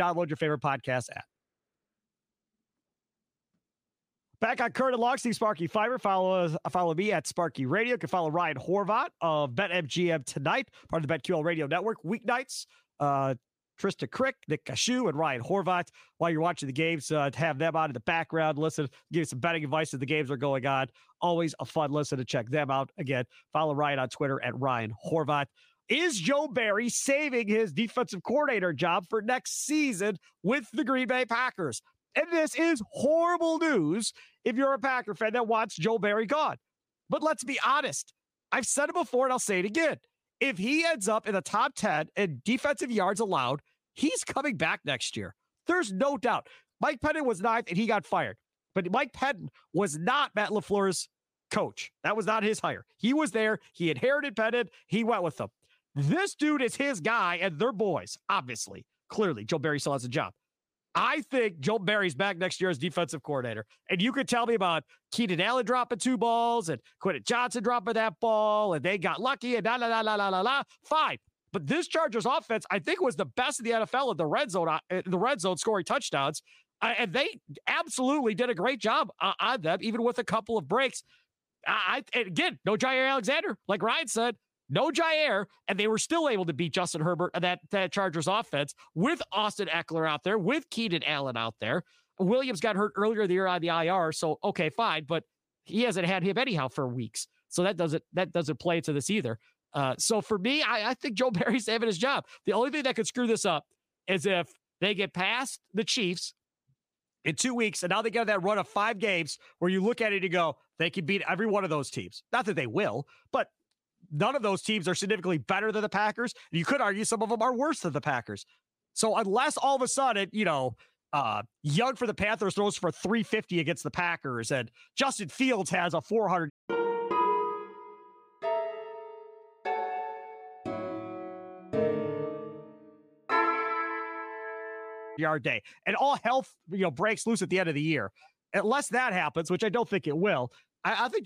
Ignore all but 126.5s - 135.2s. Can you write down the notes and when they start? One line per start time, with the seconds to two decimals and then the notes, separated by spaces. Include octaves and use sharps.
126.69 A#4 A#5
127.11 G#4 B5
128.42 G#4 A4 E5 A#5
129.65 A4 C#5 F#5 A5
130.65 F#3 E4 F#4
131.73 D3 D#3 A3 D#4
133.29 E4 A4 C6 E6